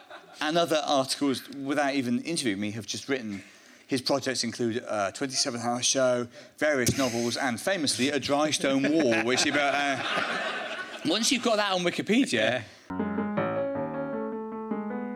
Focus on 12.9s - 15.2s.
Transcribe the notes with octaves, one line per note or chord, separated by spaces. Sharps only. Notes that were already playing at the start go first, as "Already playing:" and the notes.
Already playing: F#2
G#3
G#3
A1
C#4
D#2
C#4
A3
A3
A3
G#3
B3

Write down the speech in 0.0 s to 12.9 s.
and other articles without even interviewing me have just written. His projects include a 27-hour show, various novels, and famously a dry stone wall, which he built. Uh, once you've got that on Wikipedia,